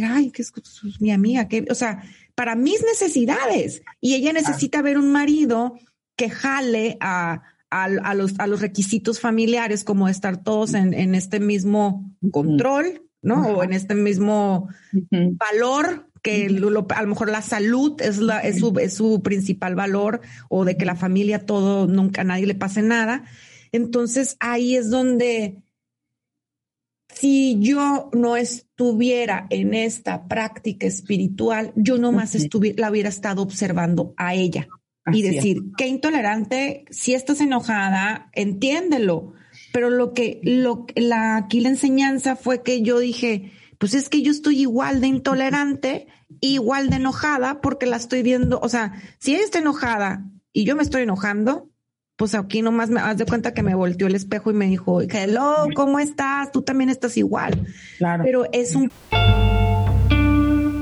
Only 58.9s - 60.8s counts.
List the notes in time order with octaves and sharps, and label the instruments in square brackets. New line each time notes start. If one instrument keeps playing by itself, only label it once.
[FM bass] G#1 [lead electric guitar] A4 F5
[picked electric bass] G2 G#3
[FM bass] C2
[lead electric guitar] D4